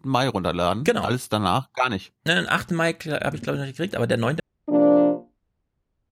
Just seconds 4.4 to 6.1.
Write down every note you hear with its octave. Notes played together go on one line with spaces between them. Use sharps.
C3 F3 A#3 D4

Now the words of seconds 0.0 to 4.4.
Mai runterladen. Genau. Alles danach gar nicht. ne, den 8. Mai habe ich glaube ich noch nicht gekriegt, aber der 9.